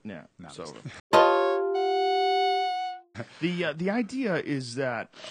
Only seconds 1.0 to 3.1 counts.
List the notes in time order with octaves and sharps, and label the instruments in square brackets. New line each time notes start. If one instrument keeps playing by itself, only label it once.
[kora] F4 [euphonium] G4 [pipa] B4 D#5 A5 [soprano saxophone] C#5
[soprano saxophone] F#5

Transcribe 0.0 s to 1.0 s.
Yeah. No, so